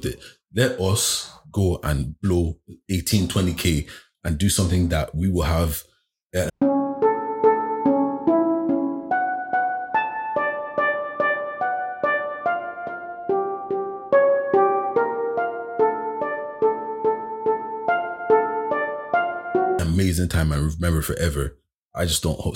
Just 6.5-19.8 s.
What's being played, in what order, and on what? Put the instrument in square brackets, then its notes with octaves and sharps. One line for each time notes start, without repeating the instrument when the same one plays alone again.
[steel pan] C#4
A4
A4
C#4
E4
C#4
F#5
F#5
A5
D5
D5
D5
F#5
D5
F5
F5
G4
G4
C#5
G4
A#4
F5
A4
D5
A4
A4
A4
F5
A4
D5
F5
F#4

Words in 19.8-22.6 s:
amazing time and remember forever. I just don't